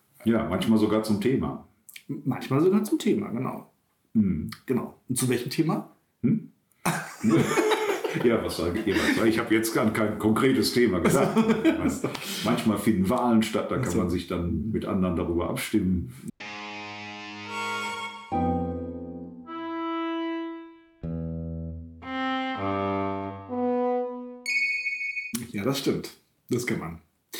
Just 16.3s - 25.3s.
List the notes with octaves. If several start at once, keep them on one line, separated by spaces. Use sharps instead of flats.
G#2
A#4 C#6
F2 B3 D#4 G5
E4
E2
C4
G2
B3
C#7 D#7